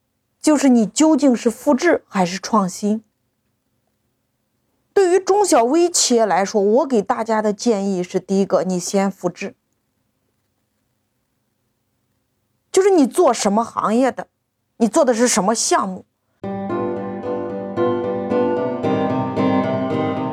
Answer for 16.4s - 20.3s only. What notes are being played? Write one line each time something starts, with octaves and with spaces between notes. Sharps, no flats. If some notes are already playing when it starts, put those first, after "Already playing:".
G3
B3 D4 F4
G3
B3 D4 F4
G3
B3 D4 F4
G3
B3 D4 F4
C3
D#3 G3 C4
C3
D#3 G3 C4
C3
D#3 G3 C4
C3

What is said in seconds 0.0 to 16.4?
就是你究竟是复制还是创新？对于中小微企业来说，我给大家的建议是：第一个，你先复制，就是你做什么行业的，你做的是什么项目，